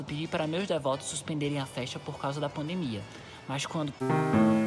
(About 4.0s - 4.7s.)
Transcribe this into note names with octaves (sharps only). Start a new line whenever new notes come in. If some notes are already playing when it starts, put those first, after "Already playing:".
Already playing: C3
D#3
A2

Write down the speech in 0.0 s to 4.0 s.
pedi para meus devotos suspenderem a festa por causa da pandemia. Mas quando